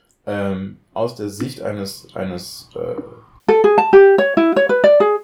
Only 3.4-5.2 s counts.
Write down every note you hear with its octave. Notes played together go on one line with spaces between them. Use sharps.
A4
G#4
A5
G4
C#5
E4
C#5
B4
D5
G#4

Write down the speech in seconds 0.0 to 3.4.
ähm, aus der Sicht eines, eines äh,